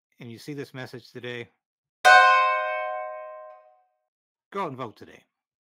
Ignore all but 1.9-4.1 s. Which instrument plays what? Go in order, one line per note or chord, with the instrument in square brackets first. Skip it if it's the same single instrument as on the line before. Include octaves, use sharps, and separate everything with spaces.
[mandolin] C5 D#5 F#5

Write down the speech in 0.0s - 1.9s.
and you see this message today,